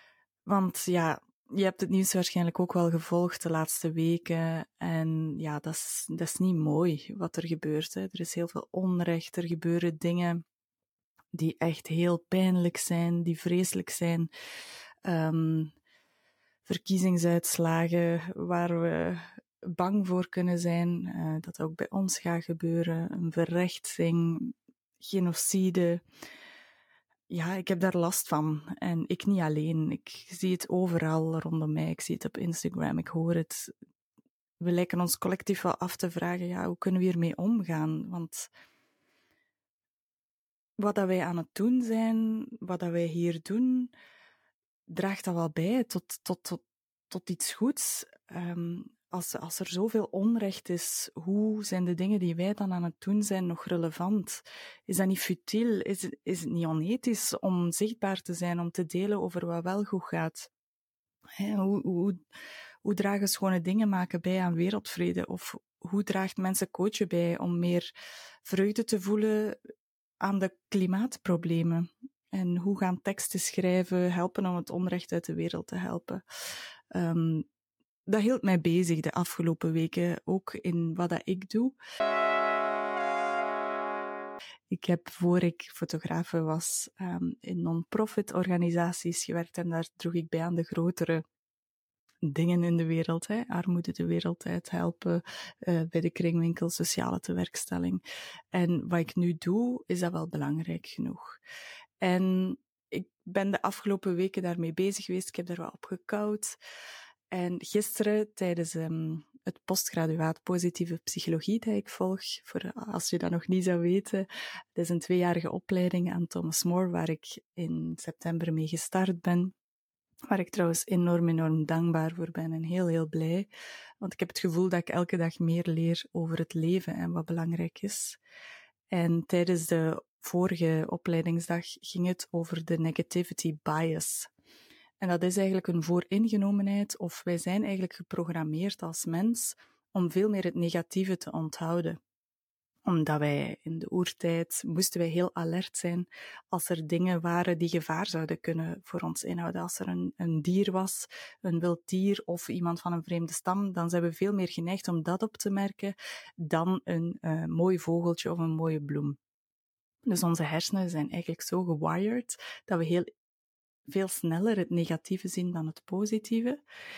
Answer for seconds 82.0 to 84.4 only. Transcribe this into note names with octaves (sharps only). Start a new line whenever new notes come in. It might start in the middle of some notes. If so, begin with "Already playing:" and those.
Already playing: G#3 C#4 F#4 E5
F5
E5